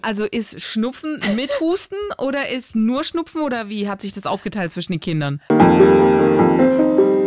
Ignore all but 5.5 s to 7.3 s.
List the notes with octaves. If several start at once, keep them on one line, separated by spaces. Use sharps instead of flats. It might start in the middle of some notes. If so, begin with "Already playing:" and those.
Already playing: D#3 G3 A#3
F2
G3
A#3
D#3
F2
C4
D#4
G3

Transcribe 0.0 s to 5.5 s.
also ist Schnupfen mit Husten oder ist nur Schnupfen oder wie hat sich das aufgeteilt zwischen den Kindern?